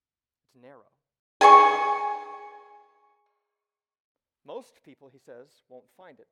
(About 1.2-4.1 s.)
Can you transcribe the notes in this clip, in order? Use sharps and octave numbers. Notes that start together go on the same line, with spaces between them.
G#4 G#5 C6 C#6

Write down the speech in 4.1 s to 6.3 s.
Most people, he says, won't find it.